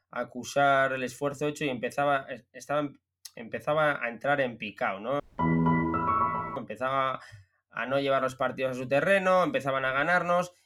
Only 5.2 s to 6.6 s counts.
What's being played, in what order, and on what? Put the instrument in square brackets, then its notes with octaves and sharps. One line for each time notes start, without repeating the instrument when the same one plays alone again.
[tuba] E2 [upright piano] B5
[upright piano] B5
E6
C#6
B5
B5